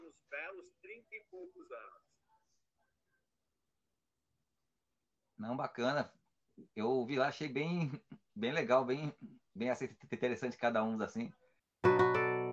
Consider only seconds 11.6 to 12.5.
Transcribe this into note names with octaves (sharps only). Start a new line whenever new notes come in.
B2 F#3 D4 F#4 B4
F#4 B4
A4 D5